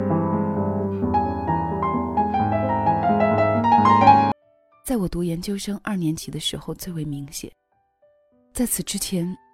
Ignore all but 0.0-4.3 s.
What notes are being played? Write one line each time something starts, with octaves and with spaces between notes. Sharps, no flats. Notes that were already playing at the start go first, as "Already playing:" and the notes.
Already playing: G2 G#3 C4
E3
G#3
G2
G3
E2
G#5
C#4
E3 A#5
G3
C6
E2
G#3 G#5
G5
G#2
E5
C4
A#5
E3 G#5
F5
G#3
E5
G#2
E5
A#3
A#5
G#5
G#2
C6
A#5
C#4 G5
G#5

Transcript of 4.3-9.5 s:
在我读研究生二年级的时候最为明显。在此之前，